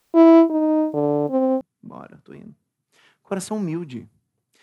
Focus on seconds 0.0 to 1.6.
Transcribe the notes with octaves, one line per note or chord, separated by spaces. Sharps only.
E4
D#4
D3
C4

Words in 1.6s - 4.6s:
bora, estou indo. Coração humilde.